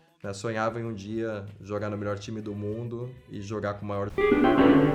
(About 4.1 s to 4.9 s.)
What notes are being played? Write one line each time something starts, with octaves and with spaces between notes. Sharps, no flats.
G4 G#4
B3 D4
F4 C#5 E5 G5
C#4 D4 F4 G4 A4 B4
D3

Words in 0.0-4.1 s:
Né? Sonhava em um dia jogar no melhor time do mundo e jogar com o maior